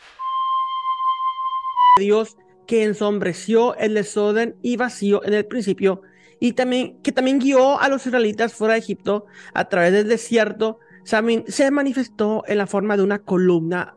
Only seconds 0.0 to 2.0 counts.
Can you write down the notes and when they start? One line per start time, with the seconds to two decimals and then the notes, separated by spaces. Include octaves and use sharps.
0.19 C6
1.75 B5